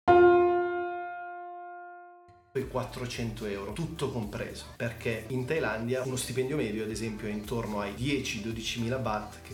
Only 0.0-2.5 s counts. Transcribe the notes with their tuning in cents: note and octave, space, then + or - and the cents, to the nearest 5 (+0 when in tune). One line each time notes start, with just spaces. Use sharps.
F4 +15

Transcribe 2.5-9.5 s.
e i 400 euro, tutto compreso. Perché in Thailandia uno stipendio medio, ad esempio, è intorno ai 10-12 mila baht, che